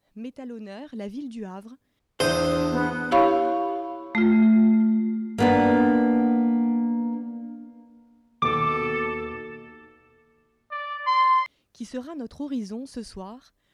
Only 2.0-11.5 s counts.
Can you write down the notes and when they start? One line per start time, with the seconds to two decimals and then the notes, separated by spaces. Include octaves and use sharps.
2.20 E2 D4 C5 A#5 D#6
2.72 B3
3.11 E4 G4 C#5 F5 B5 C#6
4.15 A3 F4
5.38 A#3 B3 D4
8.42 D#2 B2 A4 D6
10.71 D5
11.07 C6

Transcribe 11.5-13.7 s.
qui sera notre horizon ce soir